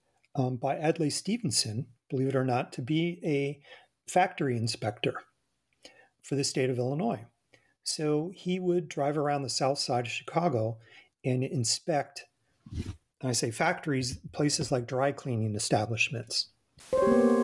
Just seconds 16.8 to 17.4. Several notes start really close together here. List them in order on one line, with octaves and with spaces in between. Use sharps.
C5 C#5 G4 A#3 B3